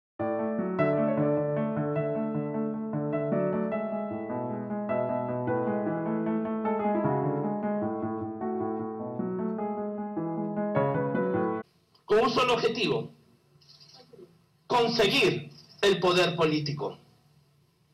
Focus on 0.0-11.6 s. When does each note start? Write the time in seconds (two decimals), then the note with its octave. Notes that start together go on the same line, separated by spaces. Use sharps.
0.19 A2 D5
0.39 A3
0.59 F#3
0.79 D3 E5
0.93 A3 D5
1.08 C#5
1.17 D3 D5
1.37 D3
1.56 A3
1.76 D3
1.96 D3 E5
2.15 A3
2.35 D3
2.54 A3
2.74 A3
2.93 D3
3.13 D3 E5
3.32 F#3 D5
3.53 A3 D5
3.71 G#3 E5
3.92 G#3
4.11 A2
4.30 B2
4.50 G#3
4.70 G#3
4.89 B2 E5
5.09 B2
5.28 B2
5.47 A2 B4
5.67 G#3
5.86 E3
6.06 A3
6.26 A3
6.45 A3
6.64 G#3 A4
6.79 G#3 G#4
6.95 E4
7.04 C#3 F#4
7.23 D3
7.44 G#3
7.63 G#3
7.81 A2
8.02 A2
8.21 A2
8.41 A3 F#4
8.60 A2
8.79 A2
8.99 B2
9.19 F#3
9.39 A3
9.58 G#3 G#4
9.77 G#3
9.98 G#3
10.17 E3
10.37 G#3
10.56 G#3
10.75 C#3 C#5
10.94 C#3 B4
11.14 F#3 B4
11.34 A2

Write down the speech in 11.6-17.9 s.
con un solo objetivo. Conseguir el poder político.